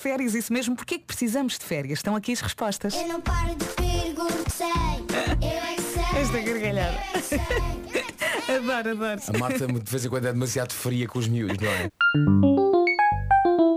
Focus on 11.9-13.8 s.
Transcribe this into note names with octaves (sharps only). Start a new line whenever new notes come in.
F6
D3
G2
C#4
G4
F4
C#7
G#5
G1
G5
F4
E4